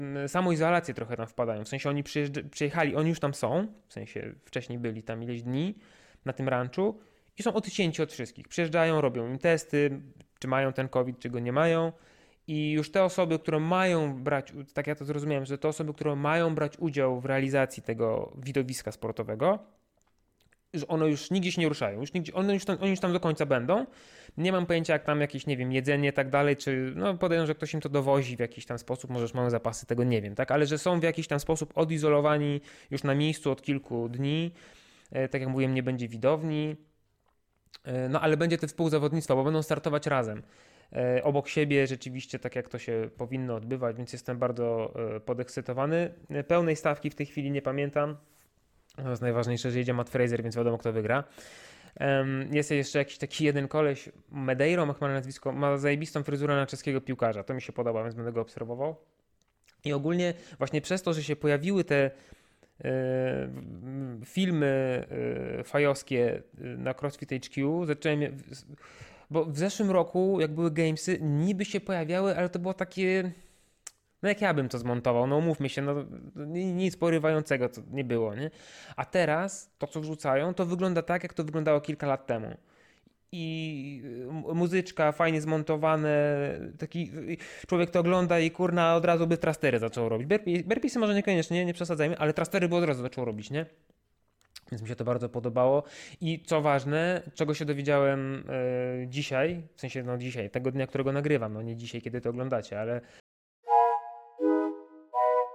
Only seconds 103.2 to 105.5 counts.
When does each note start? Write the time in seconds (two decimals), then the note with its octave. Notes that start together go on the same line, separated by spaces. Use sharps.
103.65 A#4 F5 G#5 B5
104.39 D#4 G#4 B4
105.13 B4 D#5 F#5 B5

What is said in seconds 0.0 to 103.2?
yy, samoizolację trochę tam wpadają. W sensie oni przyjechali, oni już tam są, w sensie wcześniej byli tam ileś dni na tym ranchu i są odcięci od wszystkich. Przyjeżdżają, robią im testy, czy mają ten COVID, czy go nie mają. I już te osoby, które mają brać, tak ja to zrozumiałem, że te osoby, które mają brać udział w realizacji tego widowiska sportowego, że one już nigdzie się nie ruszają, już nigdzie, one, już tam, oni już tam do końca będą. Nie mam pojęcia, jak tam jakieś, nie wiem, jedzenie i tak dalej, czy, no podejrzewam, że ktoś im to dowozi w jakiś tam sposób, może już mają zapasy, tego nie wiem, tak, ale że są w jakiś tam sposób odizolowani już na miejscu od kilku dni, e, tak jak mówiłem, nie będzie widowni, no ale będzie to współzawodnictwo, bo będą startować razem. E, obok siebie rzeczywiście tak jak to się powinno odbywać, więc jestem bardzo e, podekscytowany. Pełnej stawki w tej chwili nie pamiętam. To jest najważniejsze, że jedzie Matt Fraser, więc wiadomo kto wygra. Jest jeszcze jakiś taki jeden koleś, Medeiro, ma chyba nazwisko, ma zajebistą fryzurę na czeskiego piłkarza. To mi się podoba, więc będę go obserwował. I ogólnie właśnie przez to, że się pojawiły te E, filmy e, fajowskie e, na CrossFit HQ, zacząłem, bo w zeszłym roku, jak były gamesy, niby się pojawiały, ale to było takie, no jak ja bym to zmontował, no umówmy się, no nic porywającego to nie było, nie? A teraz to, co wrzucają, to wygląda tak, jak to wyglądało kilka lat temu i y, muzyczka fajnie zmontowane, taki człowiek to ogląda i kurna od razu by trastery zaczął robić. Berpisy może niekoniecznie, nie przesadzajmy, ale trastery by od razu zaczął robić, nie? Więc mi się to bardzo podobało. I co ważne, czego się dowiedziałem e, dzisiaj, w sensie no dzisiaj, tego dnia, którego nagrywam, no nie dzisiaj, kiedy to oglądacie, ale